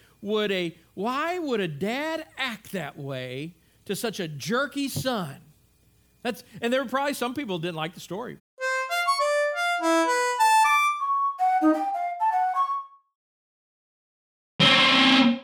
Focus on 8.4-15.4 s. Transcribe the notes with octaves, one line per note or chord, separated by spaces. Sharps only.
C5
F5
C#6
D5
F5
E4
B4
A5
D6
C#6
F#5
D#4
G5
F5
A5
F#5
C#6
C4 C#4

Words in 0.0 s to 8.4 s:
would a why would a dad act that way to such a jerky son? That's and there were probably some people didn't like the story.